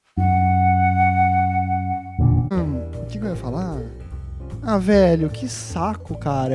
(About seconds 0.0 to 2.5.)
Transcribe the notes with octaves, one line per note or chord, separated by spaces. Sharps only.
F#2 F#5
E1 A#2 D3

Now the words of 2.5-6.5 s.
O que, que eu ia falar? Ah, velho, que saco, cara.